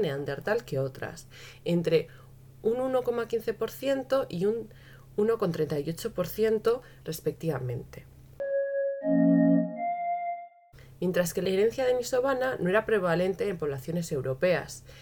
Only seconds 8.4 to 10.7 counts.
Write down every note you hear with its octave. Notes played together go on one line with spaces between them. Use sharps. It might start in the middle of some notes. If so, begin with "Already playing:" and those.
Already playing: C#5
F3 A#3 C#4 D#5
F5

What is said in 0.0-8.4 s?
neandertal que otras, entre un 1,15% y un 1,38% respectivamente